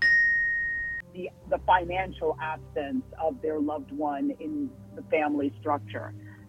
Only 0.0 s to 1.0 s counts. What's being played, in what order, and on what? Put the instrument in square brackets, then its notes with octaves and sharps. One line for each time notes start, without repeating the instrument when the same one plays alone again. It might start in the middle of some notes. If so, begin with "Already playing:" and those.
[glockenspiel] A#6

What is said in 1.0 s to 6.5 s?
the, the financial absence of their loved one in the family structure.